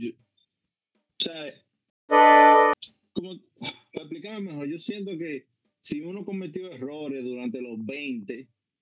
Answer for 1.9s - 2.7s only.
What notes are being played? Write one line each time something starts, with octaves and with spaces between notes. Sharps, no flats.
D4 A4 B4 D5 D#5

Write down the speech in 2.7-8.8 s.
como, para explicarme mejor, yo siento que si uno cometió errores durante los 20,